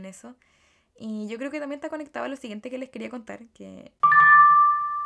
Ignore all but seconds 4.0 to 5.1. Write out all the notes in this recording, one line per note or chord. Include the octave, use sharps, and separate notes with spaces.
D6
A6
D6